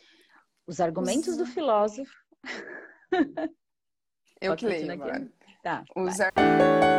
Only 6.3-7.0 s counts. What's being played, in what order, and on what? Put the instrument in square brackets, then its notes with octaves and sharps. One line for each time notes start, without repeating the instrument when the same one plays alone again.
[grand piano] E3 A3 D4 G4 [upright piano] F#5
[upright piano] C#5
F#5